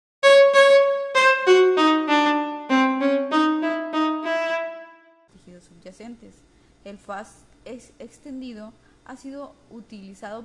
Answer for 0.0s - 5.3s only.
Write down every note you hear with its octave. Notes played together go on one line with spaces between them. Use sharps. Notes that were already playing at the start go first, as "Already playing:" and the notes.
C#5
C#5
C5
F#4
D#4
D4
C4
C#4
D#4
E4
D#4
E4